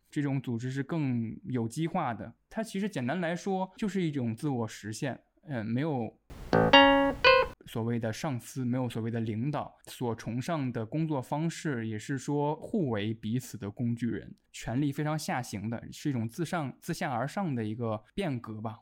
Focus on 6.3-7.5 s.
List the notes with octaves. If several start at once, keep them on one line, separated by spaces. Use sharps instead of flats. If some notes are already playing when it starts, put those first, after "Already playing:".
A1
C#4 A#5
B4 C5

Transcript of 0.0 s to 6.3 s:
这种组织是更有机化的，它其实简单来说就是一种自我实现，嗯，没有。